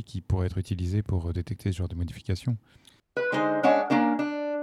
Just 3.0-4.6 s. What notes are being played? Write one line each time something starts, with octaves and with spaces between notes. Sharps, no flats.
B4
D3 G#3 D#4 C5
G#3 C#4 D4 C#5 F#5
A#3 C#4 D4 A#4
D4